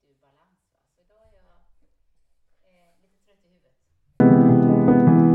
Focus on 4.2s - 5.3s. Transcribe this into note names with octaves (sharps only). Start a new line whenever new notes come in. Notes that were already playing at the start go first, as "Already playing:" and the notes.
Already playing: C3 E3 G#3 B3
E3
C3
G#3
B3
E3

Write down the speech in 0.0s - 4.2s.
ur balans. Idag är jag eh, lite trött i huvudet.